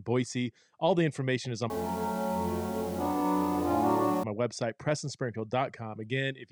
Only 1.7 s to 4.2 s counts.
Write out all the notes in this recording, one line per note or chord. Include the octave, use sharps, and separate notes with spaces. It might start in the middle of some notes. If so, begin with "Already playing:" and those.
Already playing: F2 A3 C#4
F#3
F#3
F#3
F2
F#3
F2
F#3
C#4
F#3 B3 D4
F#3
F2
D3
A2 C#4 F4
F#3 D4 F#4
F#3 D4 F#4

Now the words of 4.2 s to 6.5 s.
my website, PrestonSprinkle.com. Again, if